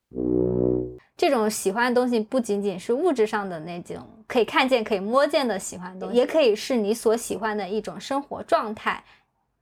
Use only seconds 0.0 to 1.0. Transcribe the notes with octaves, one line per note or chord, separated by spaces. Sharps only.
B1